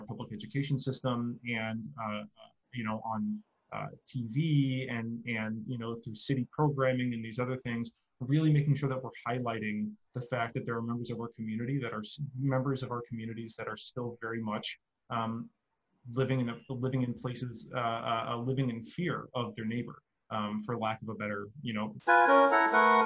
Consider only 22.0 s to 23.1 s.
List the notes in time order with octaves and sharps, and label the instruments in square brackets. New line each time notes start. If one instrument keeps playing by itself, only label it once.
[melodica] F4 B4 G#5
C#4 A#4
E4 A4 F#5 A#5
A3 A#4 B4 F#5